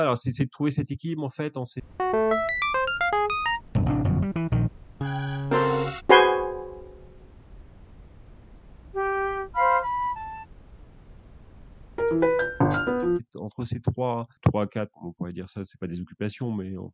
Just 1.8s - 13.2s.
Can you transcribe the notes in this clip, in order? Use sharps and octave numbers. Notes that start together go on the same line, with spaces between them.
F#4
A3
E5
B6
D6
C5
F6
F5
G#4
D#6
A#5
E1 G2
A1 C3 D4
G1 F#2 B2 F3
G3
E3
A#1 D#3
C#3 G5 F#6 G#6
C4 F#4 A4 A#4 C5 F5 E6
F#4 G#4 B4 C5 G#5 C6
G4
C5 F5 B5 F6
B5
A5
A#4
E3
B4
G6
G1
F6
B3
F3